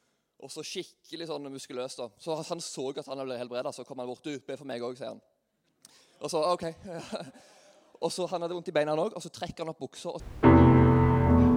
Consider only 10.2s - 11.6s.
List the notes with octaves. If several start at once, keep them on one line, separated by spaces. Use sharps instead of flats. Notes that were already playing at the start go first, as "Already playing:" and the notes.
F1 E2 C3 E3 A3
F1 E2 B2 A3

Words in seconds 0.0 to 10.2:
Og så skikkelig sånn muskuløs. da. Så Han så at han ble helbreda, så kom han bort. 'Du, be for meg òg', sier han. Og så, ok. og så Han hadde vondt i beina òg, og så trekker han opp buksa, og